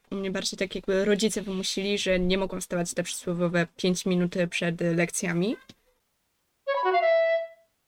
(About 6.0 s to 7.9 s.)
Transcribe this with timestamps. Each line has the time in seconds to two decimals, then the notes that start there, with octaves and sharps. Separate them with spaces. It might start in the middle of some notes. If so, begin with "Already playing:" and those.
6.67 C#5
6.76 B5
6.84 F#4
6.93 F5
7.01 E5